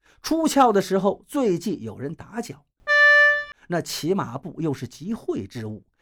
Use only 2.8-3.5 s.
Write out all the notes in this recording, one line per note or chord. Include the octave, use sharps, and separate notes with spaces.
D5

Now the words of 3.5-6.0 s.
那骑马步又是极会之物，